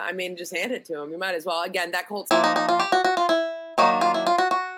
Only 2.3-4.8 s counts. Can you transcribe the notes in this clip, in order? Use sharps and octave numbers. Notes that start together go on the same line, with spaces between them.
F3 A#3 D4 E4
D#4
D#4
F4
G4
F#4
F#4
F4
E4
D#3 F#3 A#3 D4 D#4
F4
E4
F4
F#4
F#4